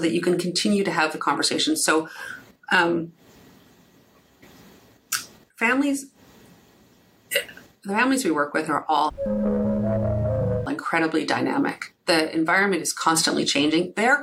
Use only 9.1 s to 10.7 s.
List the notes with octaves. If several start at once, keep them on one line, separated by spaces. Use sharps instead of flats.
C#5
G#3 C5
C5
G#3 B4
A2 C#5
A2 E5
E2 D#5
D#5
C#3
C5
F#3 B4